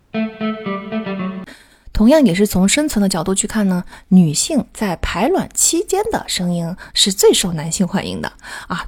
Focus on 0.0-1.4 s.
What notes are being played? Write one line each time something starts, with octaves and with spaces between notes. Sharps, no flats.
A3
A3
G3
A3
G3
F#3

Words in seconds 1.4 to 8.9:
同样也是从生存的角度去看呢，女性在排卵期间的声音是最受男性欢迎的啊。